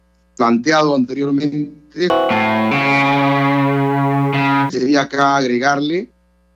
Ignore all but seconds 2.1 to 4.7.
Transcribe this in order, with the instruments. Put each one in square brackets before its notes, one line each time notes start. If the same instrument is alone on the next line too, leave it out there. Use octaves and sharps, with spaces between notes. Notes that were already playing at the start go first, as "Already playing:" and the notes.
Already playing: [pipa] E3 C4 F#4
[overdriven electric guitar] A2
C#3
C#3